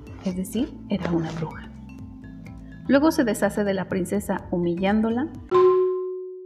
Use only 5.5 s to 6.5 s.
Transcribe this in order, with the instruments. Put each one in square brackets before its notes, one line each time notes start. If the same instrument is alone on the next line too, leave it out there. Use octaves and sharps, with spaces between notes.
[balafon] F#4 C6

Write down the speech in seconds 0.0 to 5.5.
es decir, era una bruja. Luego se deshace de la princesa humillándola